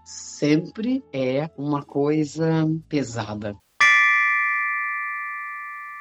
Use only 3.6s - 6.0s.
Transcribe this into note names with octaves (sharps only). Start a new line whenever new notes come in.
D6 A6 B6 C7 D7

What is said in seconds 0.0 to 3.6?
sempre é uma coisa pesada.